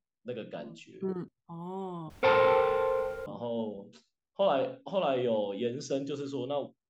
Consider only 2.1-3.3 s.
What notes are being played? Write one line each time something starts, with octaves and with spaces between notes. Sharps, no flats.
A4 A#4 C5 G5 A5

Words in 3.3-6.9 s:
然后后来后来有延伸，就是说，那